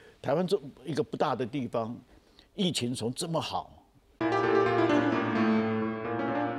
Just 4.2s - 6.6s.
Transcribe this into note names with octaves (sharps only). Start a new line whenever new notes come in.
A#2 E4
G4
A#2 A4
G4
A#2 F4
E4
A#2 D4
C#4
D4
A2 A#3
A2 A3
A2
A2
A#2 A#3
C#4
A#2
D4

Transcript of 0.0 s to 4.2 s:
台湾这一个不大的地方，疫情从这么好